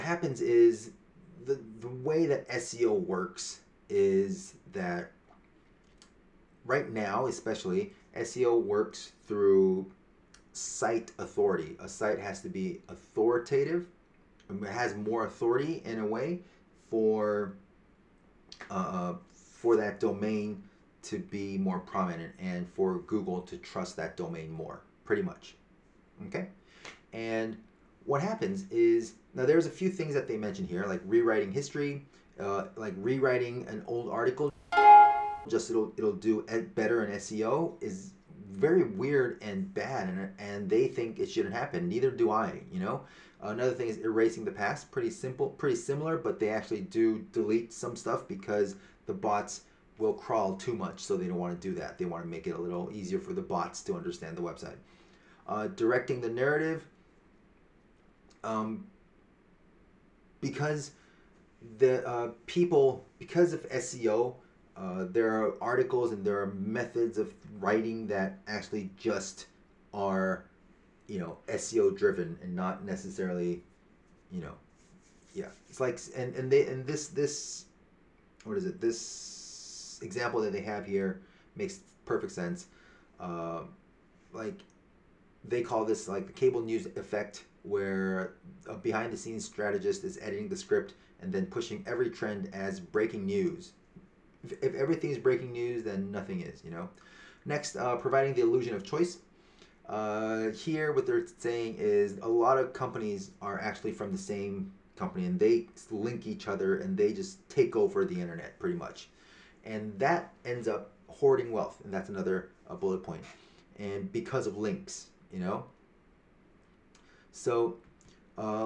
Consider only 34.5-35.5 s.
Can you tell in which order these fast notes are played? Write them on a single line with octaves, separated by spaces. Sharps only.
F4 G#4 C#5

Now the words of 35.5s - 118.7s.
just it'll it'll do better in SEO is very weird and bad and, and they think it shouldn't happen. Neither do i you know? Another thing is erasing the past. Pretty simple pretty similar but they actually do delete some stuff because the bots will crawl too much so they don't want to do that. They want to make it a little easier for the bots to understand the website. Uh, directing the narrative um, because the uh, people because of seo uh, there are articles and there are methods of writing that actually just are, you know, SEO driven and not necessarily, you know, yeah. It's like and and they and this this, what is it? This example that they have here makes perfect sense. Uh, like, they call this like the cable news effect, where a behind the scenes strategist is editing the script and then pushing every trend as breaking news if, if everything is breaking news, then nothing is, you know. Next, uh, providing the illusion of choice. Uh, here, what they're saying is a lot of companies are actually from the same company and they link each other and they just take over the internet pretty much. And that ends up hoarding wealth. And that's another uh, bullet point. And because of links, you know. So, a